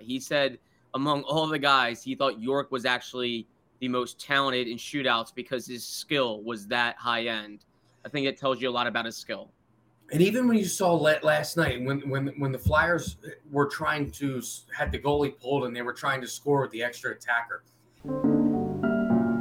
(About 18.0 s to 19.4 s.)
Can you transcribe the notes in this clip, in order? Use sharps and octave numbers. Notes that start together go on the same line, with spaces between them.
D3 C4
D3 A#3 D4 D#4
G2 F#4
G3 A#3 E5 F6
A#2 C#3 F#3